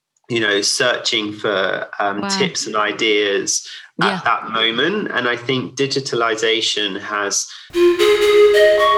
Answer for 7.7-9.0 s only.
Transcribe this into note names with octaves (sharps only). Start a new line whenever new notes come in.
F4
G#4
G#4
D#5
C#6